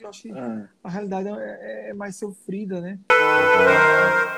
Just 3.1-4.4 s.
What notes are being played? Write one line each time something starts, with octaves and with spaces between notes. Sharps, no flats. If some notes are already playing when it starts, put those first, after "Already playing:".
Already playing: A4 B4
D#3
F#2
F#2
B4
D#3 A#4 C5
D#3
F#2